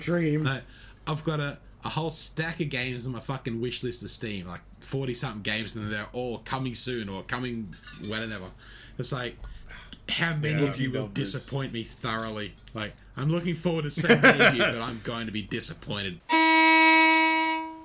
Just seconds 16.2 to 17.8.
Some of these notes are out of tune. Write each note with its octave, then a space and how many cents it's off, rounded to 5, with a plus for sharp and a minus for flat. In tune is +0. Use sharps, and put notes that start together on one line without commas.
E4 -45